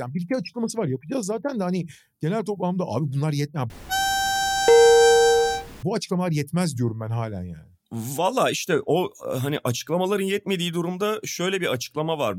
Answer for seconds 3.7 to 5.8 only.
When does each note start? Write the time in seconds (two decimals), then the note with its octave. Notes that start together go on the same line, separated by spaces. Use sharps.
3.91 G5
4.68 A#4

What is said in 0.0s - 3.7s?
Yani bir iki açıklaması var yapacağız zaten de hani genel toplamda abi bunlar yetmez.